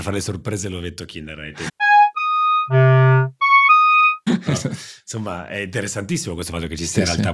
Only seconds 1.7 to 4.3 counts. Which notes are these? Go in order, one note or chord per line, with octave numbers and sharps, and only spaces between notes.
G#5
D#6
C3
C#6
D#6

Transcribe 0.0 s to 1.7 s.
fare le sorprese l'ovetto Kinder.